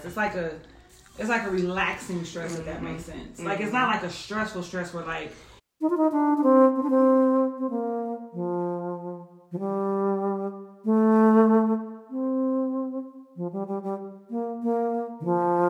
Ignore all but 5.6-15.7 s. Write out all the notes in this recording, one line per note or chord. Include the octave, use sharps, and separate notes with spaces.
D#4
F4
D#4
D4
D4
C4
C4
D4
C4
C4
A#3
F3
F3
G3
A3
C4
F3
G3
G3
G3
A#3
A#3
D#3
F3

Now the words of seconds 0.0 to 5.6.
It's like a it's like a relaxing stress if that mm-hmm. makes sense. Like it's mm-hmm. not like a stressful stress where like